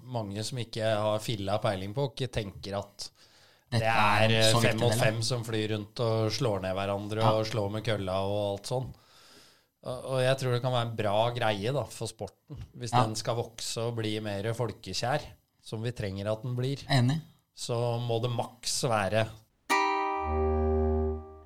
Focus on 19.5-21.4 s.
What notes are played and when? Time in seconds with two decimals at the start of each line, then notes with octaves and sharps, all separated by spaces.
19.70 D#4 G4 B5
20.19 D#2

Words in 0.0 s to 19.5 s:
Mange som ikke har filla peiling på hockey, tenker at det Dette er eh, fem mot fem som flyr rundt og slår ned hverandre Ja. og slår med kølla og alt sånn. Og jeg tror det kan være en bra greie da, for sporten, hvis Ja. den skal vokse og bli mer folkekjær, som vi trenger at den blir. Enig. Så må det maks være